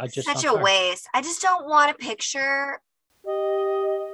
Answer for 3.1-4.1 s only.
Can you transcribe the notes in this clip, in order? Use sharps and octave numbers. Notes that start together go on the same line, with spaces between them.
G4 D#5